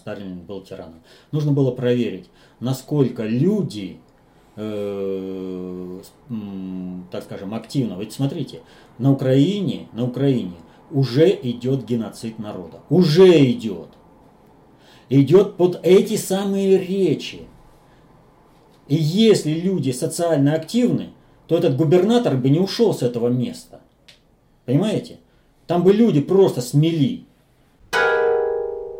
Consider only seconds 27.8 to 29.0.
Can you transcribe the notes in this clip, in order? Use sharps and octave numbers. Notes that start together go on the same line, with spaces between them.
G4 G#4 A#4 B4 D#5 F#5